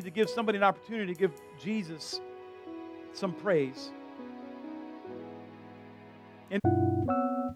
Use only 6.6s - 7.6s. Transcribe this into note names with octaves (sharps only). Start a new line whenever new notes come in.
G2 B2 D4 E4 F4 F#5
B3 C4 C#5 F#5 E6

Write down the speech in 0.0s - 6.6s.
to give somebody an opportunity to give Jesus some praise. And